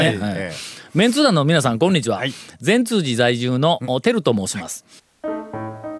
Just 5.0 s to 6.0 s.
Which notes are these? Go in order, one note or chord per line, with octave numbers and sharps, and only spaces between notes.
A3 D#4
A2
D#4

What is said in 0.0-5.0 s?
はい。えメンツー団の皆さんこんにちは、善通寺在住のテルと申します。